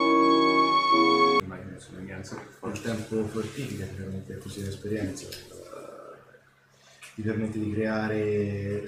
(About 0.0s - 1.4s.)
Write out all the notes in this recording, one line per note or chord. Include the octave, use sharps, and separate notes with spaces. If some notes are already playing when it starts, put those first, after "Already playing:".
Already playing: D#3 F#3 C#4 E4 C#6
C#3 F#3 B3 E4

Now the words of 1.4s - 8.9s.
immagine e somiglianza più Il tempo fortifica, ti permette di acquisire esperienza, eh, ti permette di creare